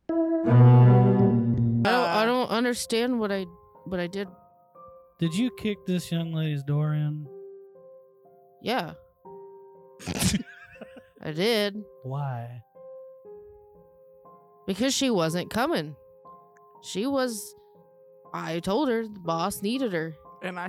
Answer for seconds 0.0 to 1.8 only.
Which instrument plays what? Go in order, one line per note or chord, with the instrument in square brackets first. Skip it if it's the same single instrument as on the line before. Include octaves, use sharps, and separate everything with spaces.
[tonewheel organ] E4
[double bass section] B2 [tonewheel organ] A#3
[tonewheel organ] G3
A#2
A#2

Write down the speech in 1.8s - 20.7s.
don't. I Uh, don't understand what I what I did. Did you kick this young lady's door in? Yeah, I did Why? because she wasn't coming. She was. I told her the boss needed her. And I